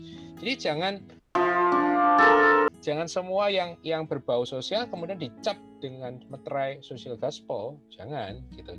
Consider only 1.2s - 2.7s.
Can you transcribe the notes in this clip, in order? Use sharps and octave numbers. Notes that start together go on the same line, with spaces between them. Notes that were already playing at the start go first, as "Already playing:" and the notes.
F3
D4
A4 A#4